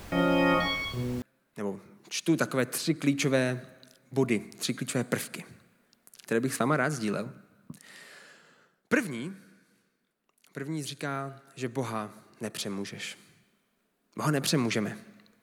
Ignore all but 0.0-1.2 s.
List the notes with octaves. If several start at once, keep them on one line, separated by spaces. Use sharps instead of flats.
F3 C#4 D#5
C#6
B2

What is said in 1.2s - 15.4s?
nebo čtu takové tři klíčové body, tři klíčové prvky, které bych s váma rád sdílel. První, první říká, že Boha nepřemůžeš. Boha nepřemůžeme.